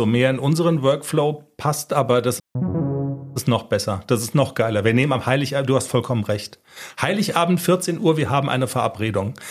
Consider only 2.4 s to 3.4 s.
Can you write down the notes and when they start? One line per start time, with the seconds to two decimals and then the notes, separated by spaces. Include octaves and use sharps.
2.55 B2
2.61 F#3
2.68 F#2
2.74 E3
2.81 C#3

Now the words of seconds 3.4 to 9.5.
ist noch besser. Das ist noch geiler. Wir nehmen am Heiligabend, du hast vollkommen recht. Heiligabend 14 Uhr, wir haben eine Verabredung.